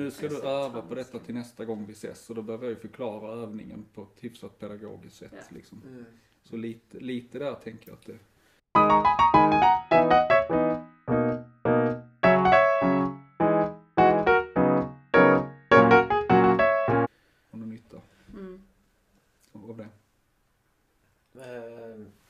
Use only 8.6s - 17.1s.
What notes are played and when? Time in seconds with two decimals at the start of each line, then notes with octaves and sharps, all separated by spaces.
8.75 D#3 G#3 D#4 B5 D#6
8.90 A#5 C#6
9.05 G#5 B5
9.19 A#5 C#6
9.34 D#3 G#3 D#4 G#5 B5
9.52 G#5
9.62 F#5 A#5
9.91 E3 B3 D#4 E5 G#5
10.11 D#5 F#5
10.30 C#5 E5
10.50 E3 B3 D#4
11.08 B2 A#3 D#4
11.65 B2 A#3 D#4
12.23 C#3 F#3 C#4 C#5 E5
12.45 F#5
12.52 C#5 E5
12.81 C#3 F#3 C#4
13.40 E3 G#3 D#4
13.97 E3 G#3 D#4 F#4
14.26 F#4 A#4
14.56 C#3 F#3 B3 D#4
15.14 C#3 F#3 B3 D#4 A#4 C#5
15.71 A#2 F#3 A#3 C#4 A#4 C#5
15.91 F#4 A#4
16.10 G#4
16.30 A#2 F#3 A#3 C#4 F#4
16.44 F#4
16.59 C#5 E5
16.88 A#2 A#3 C#4